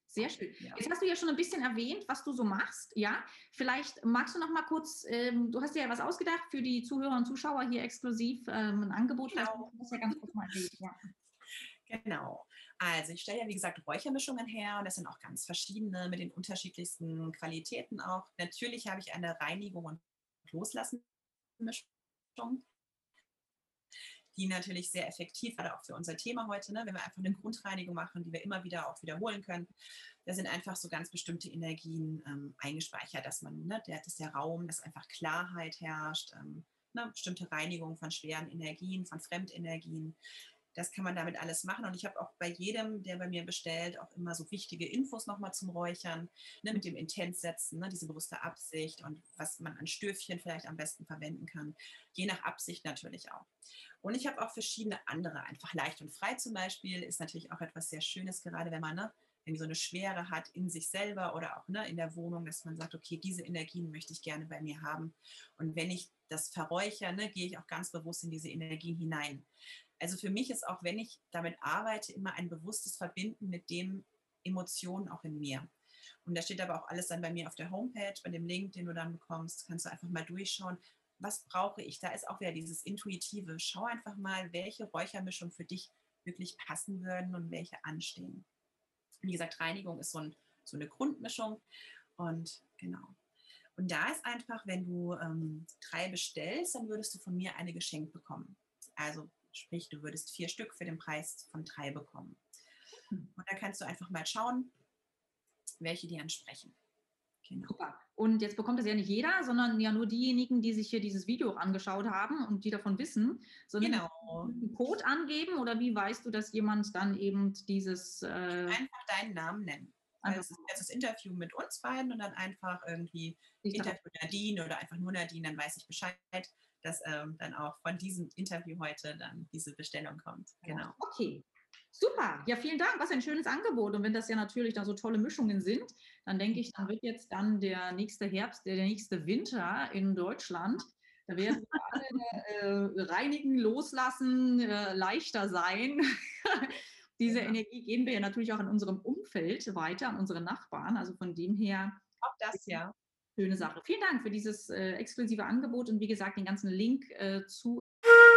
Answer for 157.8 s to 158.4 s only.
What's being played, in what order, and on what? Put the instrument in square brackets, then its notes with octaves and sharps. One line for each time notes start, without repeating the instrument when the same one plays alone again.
[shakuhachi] A#4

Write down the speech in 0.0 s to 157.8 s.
Sehr schön. Ja. Jetzt hast du ja schon ein bisschen erwähnt, was du so machst. Ja, vielleicht magst du noch mal kurz, ähm, du hast dir ja was ausgedacht für die Zuhörer und Zuschauer hier exklusiv ähm, ein Angebot. Genau. Ja ganz kurz mal. Ja. Genau. Also ich stelle ja, wie gesagt, Räuchermischungen her und das sind auch ganz verschiedene mit den unterschiedlichsten Qualitäten auch. Natürlich habe ich eine Reinigung und Loslassen Mischung die natürlich sehr effektiv, gerade auch für unser Thema heute, ne, wenn wir einfach eine Grundreinigung machen, die wir immer wieder auch wiederholen können. Da sind einfach so ganz bestimmte Energien ähm, eingespeichert, dass man, ne, der, dass der Raum, dass einfach Klarheit herrscht, ähm, ne, bestimmte Reinigung von schweren Energien, von Fremdenergien, das kann man damit alles machen. Und ich habe auch bei jedem, der bei mir bestellt, auch immer so wichtige Infos nochmal zum Räuchern, ne, mit dem Intens setzen, ne, diese bewusste Absicht und was man an Stöfchen vielleicht am besten verwenden kann. Je nach Absicht natürlich auch. Und ich habe auch verschiedene andere, einfach leicht und frei zum Beispiel, ist natürlich auch etwas sehr Schönes, gerade wenn man ne, irgendwie so eine Schwere hat in sich selber oder auch ne, in der Wohnung, dass man sagt, okay, diese Energien möchte ich gerne bei mir haben. Und wenn ich das verräuchere, ne, gehe ich auch ganz bewusst in diese Energien hinein. Also für mich ist auch, wenn ich damit arbeite, immer ein bewusstes Verbinden mit dem Emotionen auch in mir. Und da steht aber auch alles dann bei mir auf der Homepage, bei dem Link, den du dann bekommst, kannst du einfach mal durchschauen, was brauche ich. Da ist auch wieder dieses Intuitive. Schau einfach mal, welche Räuchermischung für dich wirklich passen würden und welche anstehen. Wie gesagt, Reinigung ist so, ein, so eine Grundmischung. Und genau. Und da ist einfach, wenn du ähm, drei bestellst, dann würdest du von mir eine geschenkt bekommen. Also Sprich, du würdest vier Stück für den Preis von drei bekommen. Hm. Und da kannst du einfach mal schauen, welche dir ansprechen. Genau. Super. Und jetzt bekommt es ja nicht jeder, sondern ja nur diejenigen, die sich hier dieses Video angeschaut haben und die davon wissen, sondern genau. einen Code angeben oder wie weißt du, dass jemand dann eben dieses... Äh einfach deinen Namen nennen. Also es ist jetzt das Interview mit uns beiden und dann einfach irgendwie ich Interview Nadine oder einfach nur Nadine, dann weiß ich Bescheid dass ähm, dann auch von diesem Interview heute dann diese Bestellung kommt. Genau. Okay. Super, ja, vielen Dank. Was ein schönes Angebot. Und wenn das ja natürlich dann so tolle Mischungen sind, dann denke ich, dann wird jetzt dann der nächste Herbst, der, nächste Winter in Deutschland, da werden alle äh, reinigen, loslassen, äh, leichter sein. Diese ja. Energie geben wir ja natürlich auch in unserem Umfeld weiter, an unsere Nachbarn. Also von dem her. Auch das, ja Schöne Sache. Vielen Dank für dieses äh, exklusive Angebot und wie gesagt, den ganzen Link äh, zu